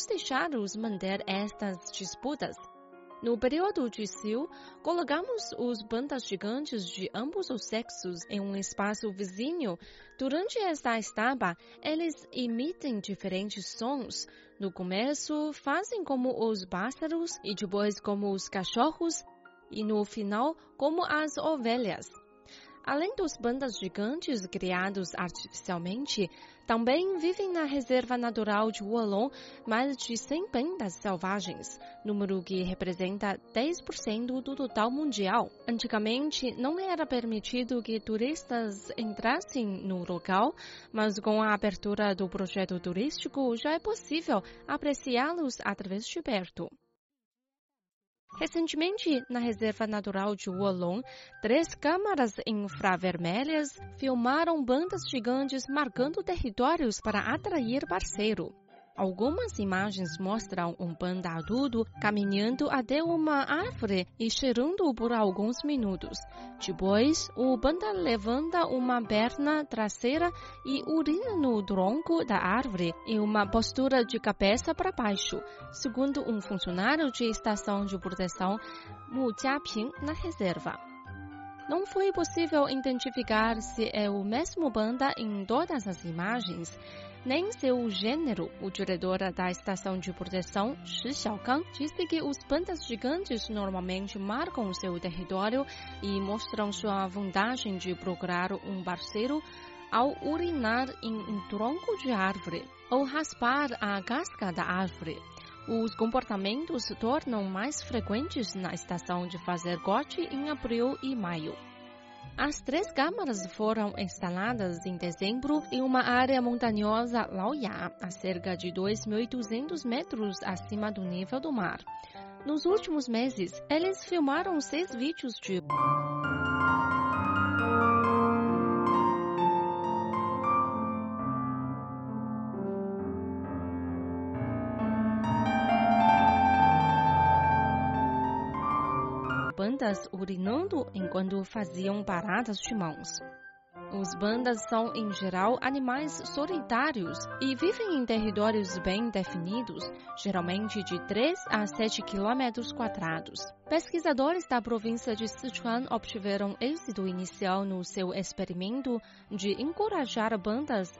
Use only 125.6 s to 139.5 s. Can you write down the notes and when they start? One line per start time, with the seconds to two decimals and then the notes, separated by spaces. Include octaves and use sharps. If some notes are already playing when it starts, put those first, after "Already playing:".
Already playing: D3
125.70 C6
125.77 D3 D6
126.23 F2 F6
126.45 F6
126.60 C6
126.68 F2 A#5
126.91 C6
127.13 G2 D#6
127.25 D#6
127.36 F6
127.59 A#3 D#6
127.81 D6
128.04 A#3 C6
128.48 F3
128.87 C6
128.94 F3 A#5
129.38 F3 A5
129.84 A2 A#5
130.13 C6
130.29 C4
130.44 D6
130.73 A3
131.19 C2
131.64 C2
132.08 A3
132.53 G3
132.99 F2
133.44 F2
133.89 F2
134.34 A#1
134.79 A3
135.23 A#1 A#5
135.46 G5
135.69 A3 F5
135.91 G5
136.00 A5
136.09 G5
136.13 F2 A5
136.28 G5
136.36 A5
136.45 G5
136.54 A5
136.59 D#3 G5
136.71 A5
136.80 G5
136.89 A5
136.98 G5
137.04 F1 A5
137.17 G5
137.26 A5
137.35 G5
137.43 A5
137.49 A3 G5
137.94 C3 A5
138.13 A5
138.24 A#5
138.39 D2
138.54 C6
138.62 D6
138.71 C6
138.84 C3 D6
139.24 D#6
139.30 C3 F6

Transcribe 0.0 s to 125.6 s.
deixá-los manter estas disputas. No período de cio, colocamos os bandas gigantes de ambos os sexos em um espaço vizinho. Durante esta etapa, eles emitem diferentes sons. No começo, fazem como os pássaros e depois como os cachorros e no final como as ovelhas. Além dos bandas gigantes criados artificialmente, também vivem na reserva natural de Wolong mais de 100 bandas selvagens, número que representa 10% do total mundial. Antigamente, não era permitido que turistas entrassem no local, mas com a abertura do projeto turístico já é possível apreciá-los através de perto. Recentemente, na Reserva Natural de Wolong, três câmaras infravermelhas filmaram bandas gigantes marcando territórios para atrair parceiro. Algumas imagens mostram um panda adulto caminhando até uma árvore e cheirando por alguns minutos. Depois, o panda levanta uma perna traseira e urina no tronco da árvore em uma postura de cabeça para baixo, segundo um funcionário de estação de proteção Mu Jiaping na reserva. Não foi possível identificar se é o mesmo panda em todas as imagens nem seu gênero. O diretor da estação de proteção, Shi Xiaogang, disse que os pandas gigantes normalmente marcam seu território e mostram sua vantagem de procurar um parceiro ao urinar em um tronco de árvore ou raspar a casca da árvore. Os comportamentos se tornam mais frequentes na estação de fazer corte em abril e maio. As três câmaras foram instaladas em dezembro em uma área montanhosa Laoya, a cerca de 2.800 metros acima do nível do mar. Nos últimos meses, eles filmaram seis vídeos de